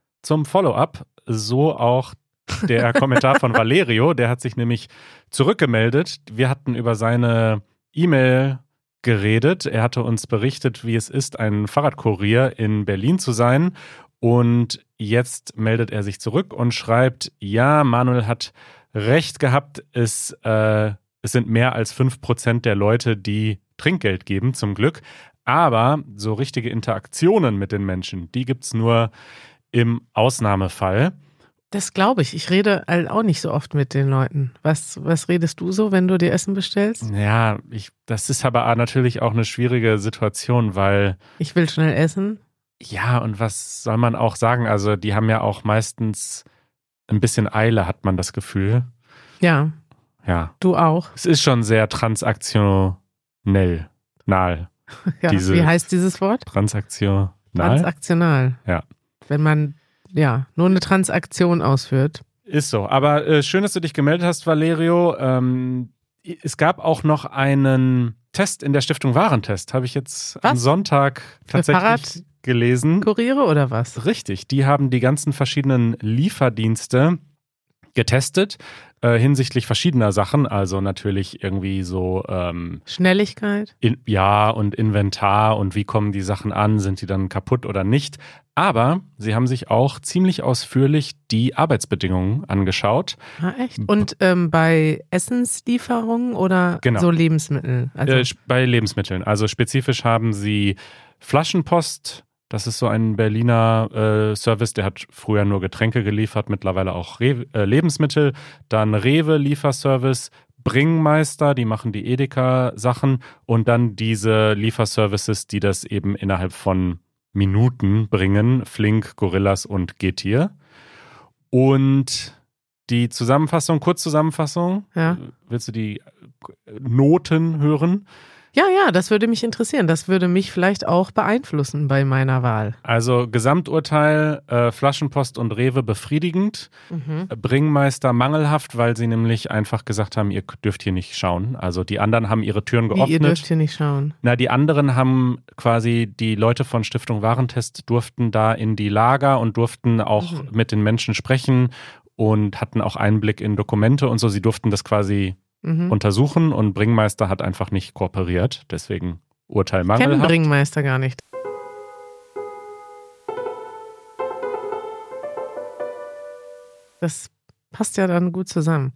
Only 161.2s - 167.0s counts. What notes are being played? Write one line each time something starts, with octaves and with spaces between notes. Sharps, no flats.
C5
G#4 B4
G#4 B4
A4
B4
A4
A4 C5
A4 C5
G#4 B4
A4
G#4
A4
C5
D5
A4 C5
B4 D5
B4 D5